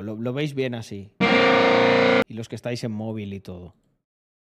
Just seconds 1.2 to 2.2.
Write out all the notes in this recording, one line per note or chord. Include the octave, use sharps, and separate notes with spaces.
A#3 C4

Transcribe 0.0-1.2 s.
¿O lo, lo veis bien así?